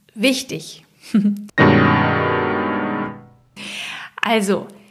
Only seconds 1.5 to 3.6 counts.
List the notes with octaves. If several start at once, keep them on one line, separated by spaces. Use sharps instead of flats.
G2 B2 D#3 G#3 C#4 A#6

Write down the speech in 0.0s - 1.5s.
wichtig.